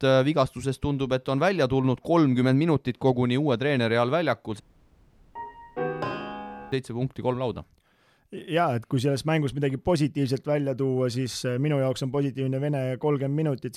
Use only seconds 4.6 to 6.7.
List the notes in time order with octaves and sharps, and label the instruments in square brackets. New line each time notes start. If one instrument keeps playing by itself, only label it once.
[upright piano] A#5
[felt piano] D#3 [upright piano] B3 F#4 G4
[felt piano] C#2 [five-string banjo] G#3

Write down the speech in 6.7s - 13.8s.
seitse punkti, kolm lauda. Jaa, et kui selles mängus midagi positiivset välja tuua, siis äh, minu jaoks on positiivne Vene kolmkümmend minutit,